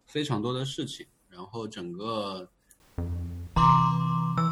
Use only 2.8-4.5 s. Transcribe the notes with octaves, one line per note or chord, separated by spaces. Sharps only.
F2
C3 E3 A#5 C6 D6
E3 E6